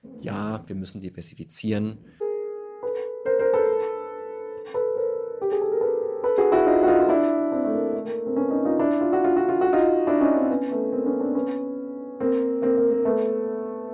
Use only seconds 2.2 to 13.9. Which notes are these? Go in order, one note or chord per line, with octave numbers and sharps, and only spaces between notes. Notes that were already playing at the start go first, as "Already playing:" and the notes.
Already playing: G#4 A#4
A4 B4
A#4 C5
A#4 C5
A4 B4
A4 B4
A#4 C5
G4
G#4
A4
A#4
A4 B4
A4 B4
F#4 G#4
E4 F#4
D#4 F4
F#4
D#4 F4
F4
D4 E4
C4 D4
A3
A#3
A3
A#3
A#3 C4
B3 C#4
C#4 D#4
D#4 F4
D4 E4
F4
F#4
F4
F#4
F4
F#4
D#4 F4
D4 E4
C#4 D#4
C4 D4
B3 C#4
A3 B3
A#3 C4
B3 C#4
C4 D4
B3 C#4
A#3 C4
A#3 C4
A#3
A#3
A3 B3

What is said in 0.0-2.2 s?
ja, wir müssen diversifizieren,